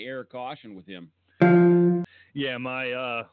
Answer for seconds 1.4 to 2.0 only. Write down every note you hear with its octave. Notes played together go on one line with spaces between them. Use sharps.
F3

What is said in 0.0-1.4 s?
air of caution with him.